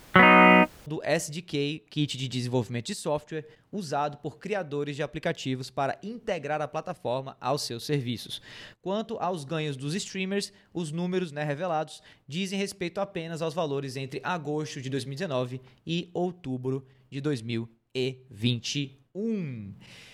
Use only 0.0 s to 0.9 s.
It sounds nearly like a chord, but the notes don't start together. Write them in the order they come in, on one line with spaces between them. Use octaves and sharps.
F#3 B3 D#4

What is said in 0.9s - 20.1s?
do SDK, kit de desenvolvimento de software, usado por criadores de aplicativos para integrar a plataforma aos seus serviços. Quanto aos ganhos dos streamers, os números né, revelados dizem respeito apenas aos valores entre agosto de 2019 e outubro de 2021.